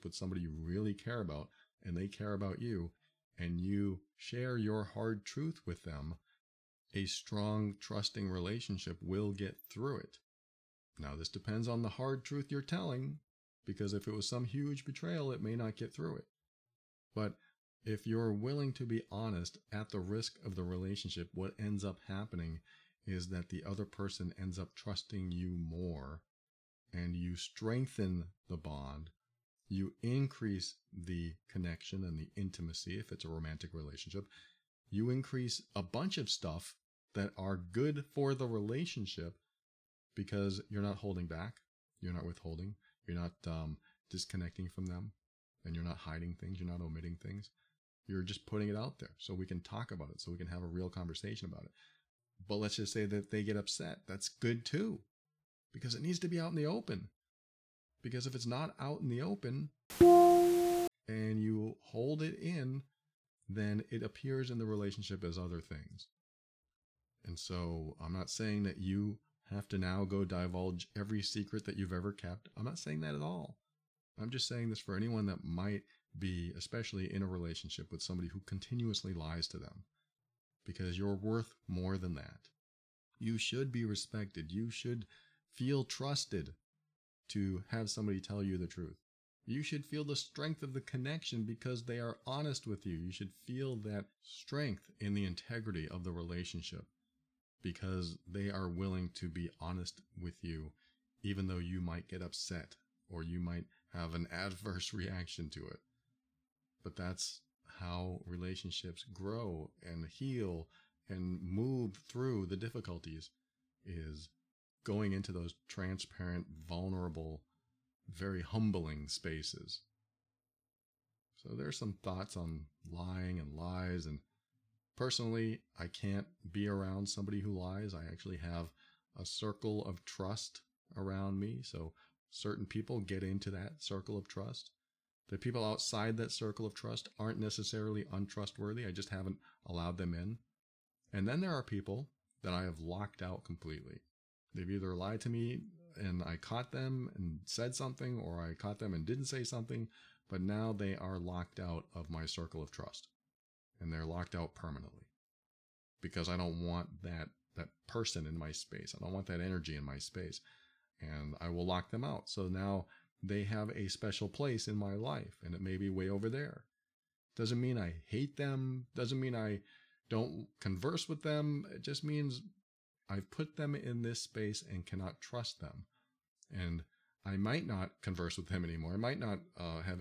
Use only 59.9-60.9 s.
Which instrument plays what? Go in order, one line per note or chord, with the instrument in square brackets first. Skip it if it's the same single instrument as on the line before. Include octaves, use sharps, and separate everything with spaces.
[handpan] F4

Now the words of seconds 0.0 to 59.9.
with somebody you really care about and they care about you, and you share your hard truth with them, a strong, trusting relationship will get through it. Now, this depends on the hard truth you're telling, because if it was some huge betrayal, it may not get through it. But if you're willing to be honest at the risk of the relationship, what ends up happening is that the other person ends up trusting you more and you strengthen the bond you increase the connection and the intimacy if it's a romantic relationship. You increase a bunch of stuff that are good for the relationship because you're not holding back, you're not withholding, you're not um, disconnecting from them, and you're not hiding things, you're not omitting things. You're just putting it out there so we can talk about it, so we can have a real conversation about it. But let's just say that they get upset. That's good too, because it needs to be out in the open. Because if it's not out in the open